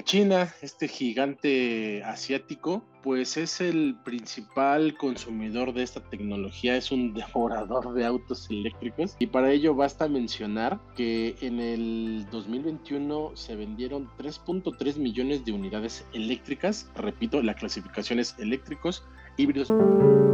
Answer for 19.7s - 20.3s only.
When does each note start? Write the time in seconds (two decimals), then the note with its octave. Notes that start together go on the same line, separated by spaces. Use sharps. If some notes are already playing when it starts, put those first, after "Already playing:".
Already playing: A3
19.80 G3
20.00 C#3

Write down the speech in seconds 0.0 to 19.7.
China, este gigante asiático, pues es el principal consumidor de esta tecnología, es un devorador de autos eléctricos y para ello basta mencionar que en el 2021 se vendieron 3.3 millones de unidades eléctricas, repito, la clasificación es eléctricos, híbridos